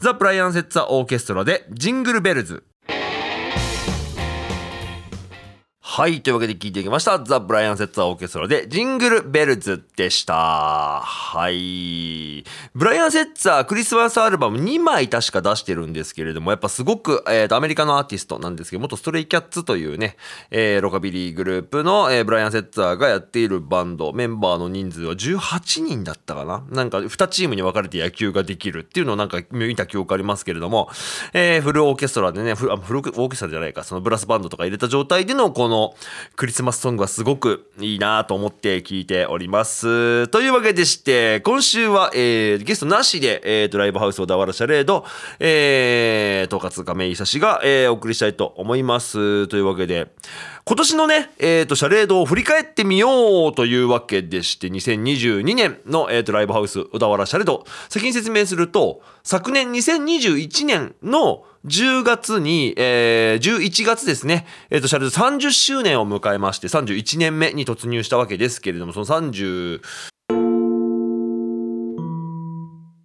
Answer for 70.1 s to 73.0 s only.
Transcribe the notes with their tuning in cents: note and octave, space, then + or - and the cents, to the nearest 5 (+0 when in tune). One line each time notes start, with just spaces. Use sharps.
A#3 +15 F4 -10 A4 +0
E3 +0 B5 -20